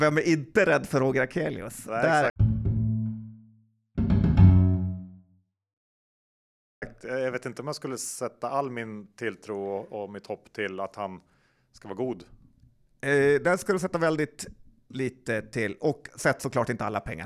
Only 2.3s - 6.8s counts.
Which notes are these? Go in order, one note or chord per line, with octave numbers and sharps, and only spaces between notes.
A2
A2
G2
G2
E2
F#2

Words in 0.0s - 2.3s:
vem är inte rädd för Roger Akelius? Nej, Där...